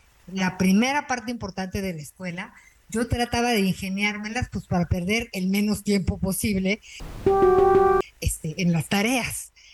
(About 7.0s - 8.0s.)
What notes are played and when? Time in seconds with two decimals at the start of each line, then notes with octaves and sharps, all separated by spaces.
7.27 G4
7.42 F#4
7.58 G4
7.75 G4